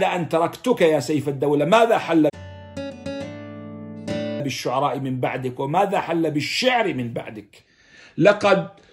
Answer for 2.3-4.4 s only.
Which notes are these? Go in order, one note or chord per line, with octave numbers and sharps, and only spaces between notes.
F#2 D3 A3 D4
C#4
B3
C#4
G#2 E3 A3 D4
A2 E3 A3 D4